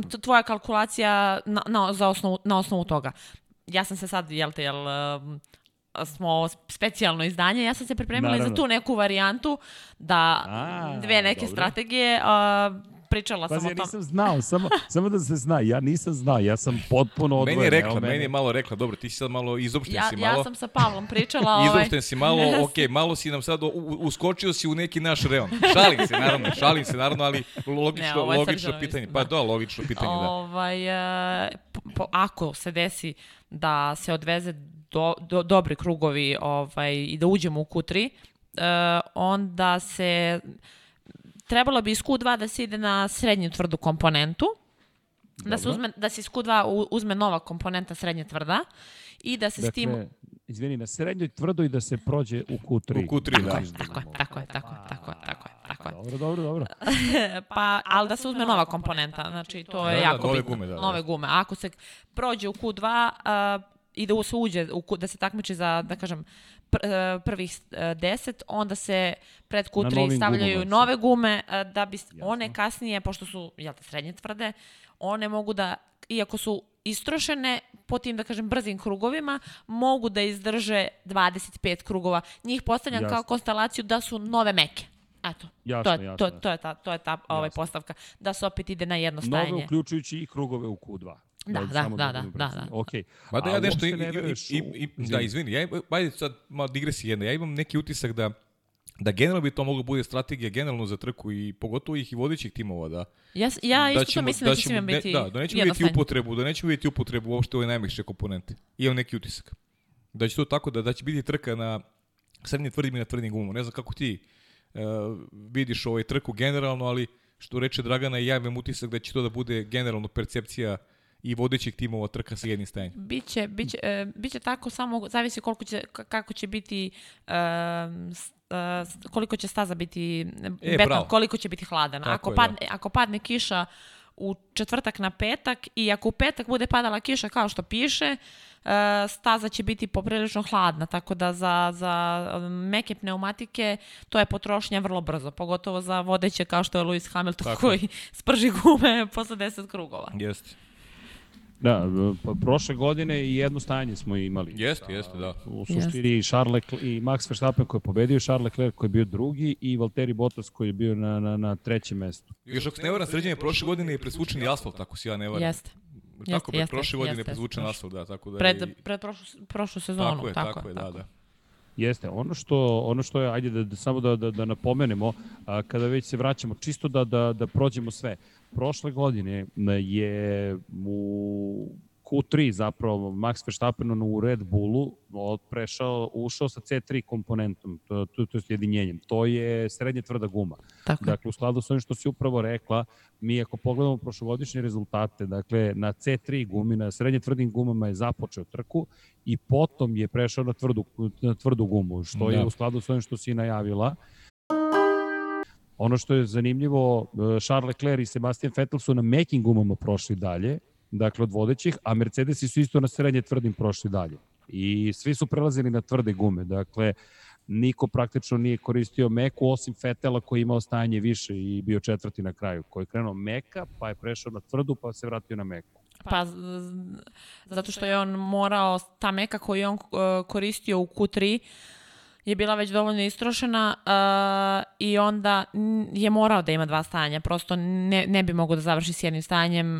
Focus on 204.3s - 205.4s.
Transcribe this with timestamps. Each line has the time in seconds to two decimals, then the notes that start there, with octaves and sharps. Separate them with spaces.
204.50 D#4
204.72 G4 B5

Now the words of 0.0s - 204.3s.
nam tvoja kalkulacija na, na, za osnovu, na osnovu toga. Ja sam se sad, jel te, jel, smo specijalno izdanje, ja sam se pripremila Naravno. za tu neku varijantu da A, dve neke dobro. strategije uh, pričala Pazi, sam o tom. ja nisam znao, samo, samo da se zna, ja nisam znao, ja sam potpuno odvojen. Meni je rekla, meni. meni je malo rekla, dobro, ti si sad malo izopšten ja, si malo. Ja sam sa Pavlom pričala. ovaj... izopšten si malo, ok, malo si nam sad, uskočio si u neki naš reon. Šalim se, naravno, šalim se, naravno, ali logično, ne, logično pitanje. Pa da, logično pitanje, da. Ovaj, uh, po, ako se desi da se odveze do, do, dobri krugovi ovaj, i da uđemo u Q3, uh, onda se trebalo bi iz Q2 da se ide na srednju tvrdu komponentu, Dobro. da se, uzme, da se iz Q2 uzme nova komponenta srednje tvrda i da se dakle, s tim... Izvini, na srednjoj tvrdoj da se prođe u Q3. U Q3, da. Tako je, tako je, tako je, tako je, tako je, tako je. Tako je. Dobro, dobro, dobro. pa, ali da se uzme nova komponenta, znači to je da, da jako da, nove bitno. Gume, da, da. Nove gume. Ako se prođe u Q2, uh, i da se uđe, da se takmiči za, da kažem, prvih e, deset, onda se pred Q3 stavljaju gumama, nove gume, e, da bi Jasno. one kasnije, pošto su, jel te, srednje tvrde, one mogu da, iako su istrošene po tim, da kažem, brzim krugovima, mogu da izdrže 25 krugova. Njih postavljam jasno. kao konstelaciju da su nove meke. Eto, jasno, to, je, jasno, to, to je ta, to je ta ovaj, postavka, da se opet ide na jedno stajanje. Nove uključujući i krugove u Q2. Da, da, da, da, da, da, da. Ok. Ma da ja nešto, i, i, i, i, da, izvini, ja, ajde sad malo digresi jedna, ja imam neki utisak da da generalno bi to moglo bude strategija generalno za trku i pogotovo ih i vodećih timova da. Ja ja isto da ćemo, mislim da, da će biti ne, da da nećemo vidjeti upotrebu da nećemo vidjeti upotrebu uopšte ove najmekše komponente. Imam neki utisak. Da će to tako da da će biti trka na srednjim tvrdim i na tvrdim gumama ne znam kako ti uh, vidiš ovaj trku generalno ali što reče Dragana i ja imam utisak da će to da bude generalno percepcija uh, i vodećih timova trka sa jednim stajanjem. Biće, biće, e, biće tako, samo zavisi koliko će, kako će biti e, koliko će staza biti e, beton, koliko će biti hladan. Tako ako, je, padne, da. ako padne kiša u četvrtak na petak i ako u petak bude padala kiša kao što piše, staza će biti poprilično hladna, tako da za, za meke pneumatike to je potrošnja vrlo brzo, pogotovo za vodeće kao što je Lewis Hamilton tako. koji sprži gume posle 10 krugova. Jeste. Da, pa prošle godine i jedno stajanje smo imali. Jeste, jeste, da. U suštini i, Charles, i Max Verstappen koji je pobedio, Charles Leclerc koji je bio drugi i Valtteri Bottas koji je bio na, na, na trećem mestu. Još ako se ne varam, sređenje prošle godine je presvučen i asfalt, ako si ja ne varam. Jeste. Tako, jeste, prošle godine je presvučen asfalt, da, tako da. Pred, pred prošlu, prošlu sezonu, tako je, tako, tako je, tako. da, da. Jeste, ono što, ono što je, ajde da, da samo da, da, da napomenemo, a, kada već se vraćamo, čisto da, da, da prođemo sve. Prošle godine je u Q3 zapravo Max Verstappen u Red Bullu prešao, ušao sa C3 komponentom, to, to, to je jedinjenjem. To je srednje tvrda guma. Tako. Dakle, u skladu sa onim što si upravo rekla, mi ako pogledamo prošlogodišnje rezultate, dakle, na C3 gumi, na srednje tvrdim gumama je započeo trku i potom je prešao na tvrdu, na tvrdu gumu, što da. je u skladu sa onim što si najavila.